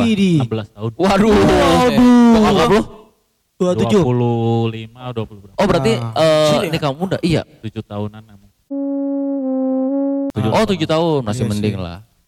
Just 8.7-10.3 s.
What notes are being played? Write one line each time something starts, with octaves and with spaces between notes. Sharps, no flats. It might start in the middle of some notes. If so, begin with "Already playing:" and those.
Already playing: C#4
C4
C#4